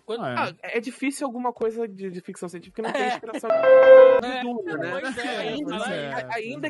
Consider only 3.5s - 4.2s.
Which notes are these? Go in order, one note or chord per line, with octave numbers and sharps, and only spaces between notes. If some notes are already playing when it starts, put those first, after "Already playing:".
Already playing: E5
C5
C5
B4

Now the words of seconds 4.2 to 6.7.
de É, Duna, né? Pois é, Ainda, é. ainda